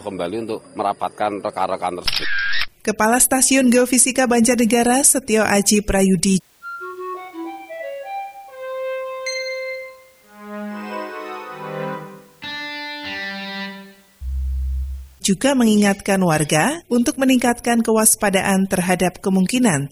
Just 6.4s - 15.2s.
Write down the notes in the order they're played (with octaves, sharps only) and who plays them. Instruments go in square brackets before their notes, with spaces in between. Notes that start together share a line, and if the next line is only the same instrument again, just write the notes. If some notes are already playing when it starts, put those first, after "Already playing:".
[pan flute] F6
F#4
F#4
F#5
E4
G5
E5
C#5
G5
[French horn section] C5
[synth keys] C7
[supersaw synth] G#3
D#4 F#4 B4 C5 E7
F#4 A4 D#6
D#3 G3 C4 B4
[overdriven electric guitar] D4
G3
[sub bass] C2